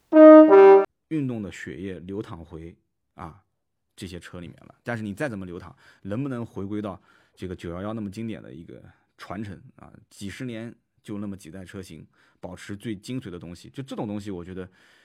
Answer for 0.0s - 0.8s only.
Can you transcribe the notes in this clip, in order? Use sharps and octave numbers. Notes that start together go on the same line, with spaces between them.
D#4
G3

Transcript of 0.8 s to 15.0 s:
运动的血液流淌回啊这些车里面了，但是你再怎么流淌，能不能回归到这个九幺幺那么经典的一个传承啊？几十年就那么几代车型，保持最精髓的东西，就这种东西，我觉得